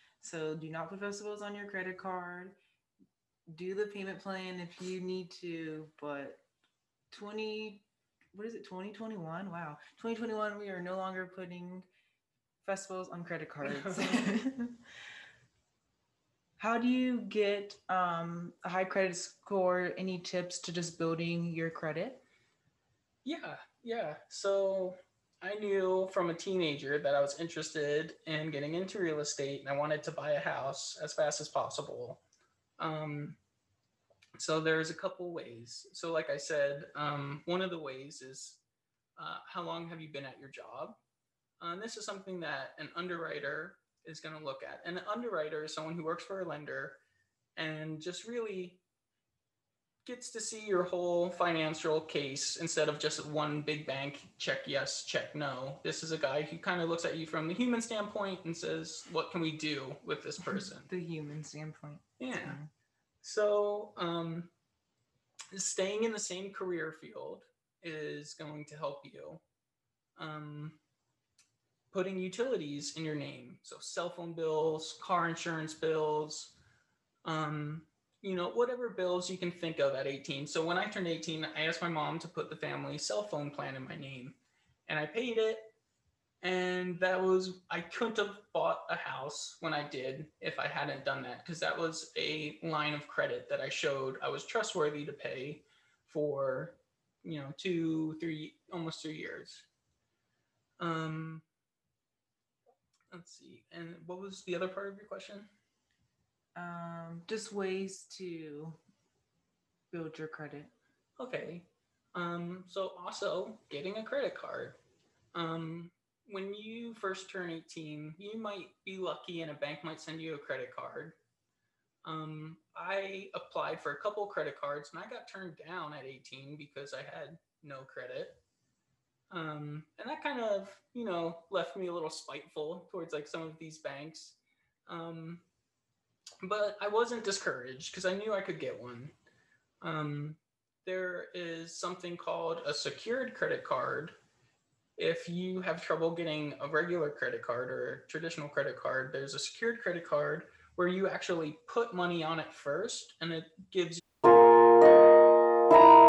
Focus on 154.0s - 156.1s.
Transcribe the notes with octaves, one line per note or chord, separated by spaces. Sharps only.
A#3 F4 G#4
D#5 C#6
E4 E5 A#5